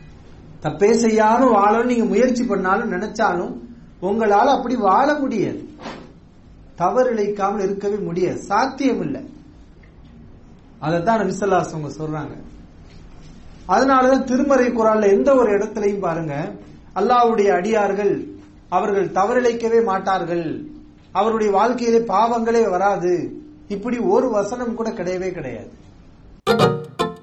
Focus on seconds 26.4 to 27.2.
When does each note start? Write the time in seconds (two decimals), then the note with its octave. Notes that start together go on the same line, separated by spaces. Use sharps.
26.47 G4 A4 A#4 F5
26.59 D3 F#3 D#4 F#4 G#4 A#4
27.00 F4 A4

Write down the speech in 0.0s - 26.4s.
தப்பே செய்யாம வாழணும் நீங்க முயற்சி பண்ணாலும் நினைச்சாலும் உங்களால அப்படி வாழ முடியாது. தவறு இழைக்காமல் இருக்கவே முடியாது. சாத்தியம் இல்லை அதைத்தான் நபிசல்லாஸ் அவங்க சொல்றாங்க. அதனாலதான் திருமறை குரான்ல எந்த ஒரு இடத்துலையும் பாருங்க அல்லாவுடைய அடியார்கள் அவர்கள் தவறிழைக்கவே மாட்டார்கள். அவருடைய வாழ்க்கையிலே பாவங்களே வராது. இப்படி ஒரு வசனம் கூட கிடையவே கிடையாது.